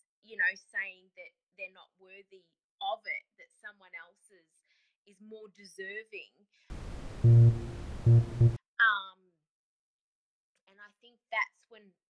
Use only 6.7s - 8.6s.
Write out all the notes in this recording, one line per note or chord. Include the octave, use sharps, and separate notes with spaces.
A#2
A#2
A#2